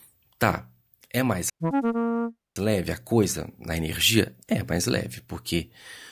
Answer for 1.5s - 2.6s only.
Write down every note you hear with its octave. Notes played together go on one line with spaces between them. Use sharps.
E3
C#4
A#3
A#3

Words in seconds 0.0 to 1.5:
Tá, é mais